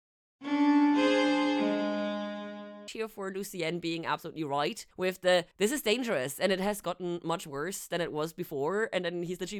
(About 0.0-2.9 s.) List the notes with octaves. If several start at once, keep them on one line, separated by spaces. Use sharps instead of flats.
C#4 D4
D4 G#4 C5
G#3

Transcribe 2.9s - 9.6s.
here for Lucienne being absolutely right with the this is dangerous and it has gotten much worse than it was before. And then he's literally